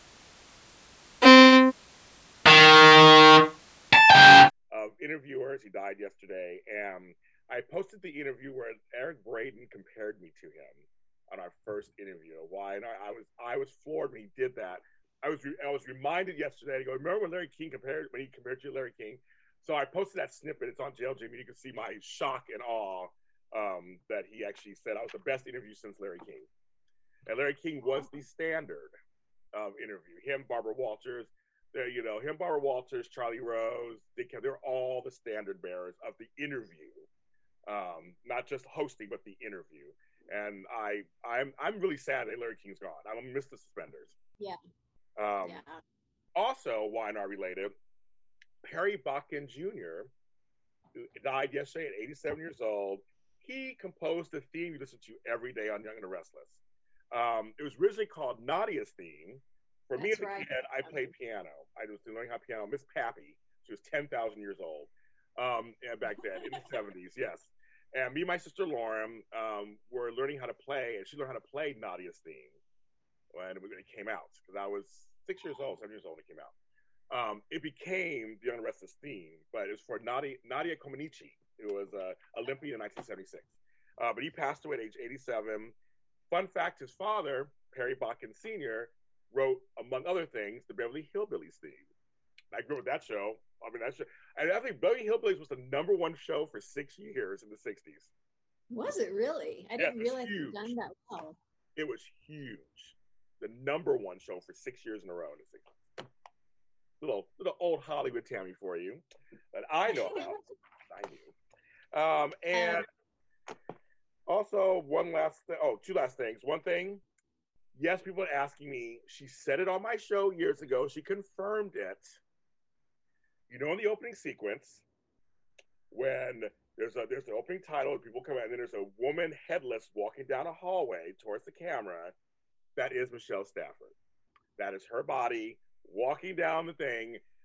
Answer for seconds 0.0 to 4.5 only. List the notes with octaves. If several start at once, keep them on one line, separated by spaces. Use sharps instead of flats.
C4
D#3
A5
C#3 G5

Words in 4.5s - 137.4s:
of interviewers. He died yesterday. And I posted the interview where Eric Braeden compared me to him on our first interview. Why? And I, I was I was floored when he did that. I was re- I was reminded yesterday to go. Remember when Larry King compared when he compared you to Larry King? So I posted that snippet. It's on JLJ You can see my shock and awe um, that he actually said I was the best interview since Larry King. And Larry King was the standard of interview. Him, Barbara Walters, you know, him, Barbara Walters, Charlie Rose, they, they're all the standard bearers of the interview, um, not just hosting, but the interview. And I, I'm, I'm really sad that Larry King's gone. I'm gonna miss the suspenders. Yeah. Um, yeah. Also, Y&R related, Perry Botkin Jr. died yesterday at 87 years old. He composed the theme you listen to every day on Young and the Restless. Um, it was originally called Nadia's theme, for That's me as a right. kid, I played piano. I was learning how to piano. Miss Pappy, she was 10,000 years old um, back then in the 70s, yes. And me and my sister Lauren um, were learning how to play, and she learned how to play Nadia's theme when it came out, because I was six years old, seven years old when it came out. Um, it became the Young Restless theme, but it was for Nadia, Nadia Comaneci, who was uh, Olympian in 1976. Uh, but he passed away at age 87. Fun fact his father, Perry Botkin Sr., wrote, among other things, the Beverly Hillbillies theme. I grew up with that show. I mean, that show, and I think Beverly Hillbillies was the number one show for six years in the '60s. Was it really? I didn't realize it done that well. It was huge. The number one show for six years in a row in the '60s. Little little old Hollywood Tammy for you, that I know about. I knew. Um, and um, also one last thing. Oh, two last things. One thing yes, people are asking me. She said it on my show years ago. She confirmed it. You know, in the opening sequence, when There's a there's the opening title. People come out, and then there's a woman headless walking down a hallway towards the camera. That is Michelle Stafford. That is her body walking down the thing.